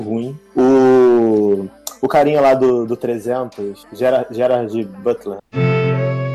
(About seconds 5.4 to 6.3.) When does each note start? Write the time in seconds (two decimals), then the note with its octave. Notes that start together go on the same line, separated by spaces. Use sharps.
5.54 C3 F3 A4
5.96 C#5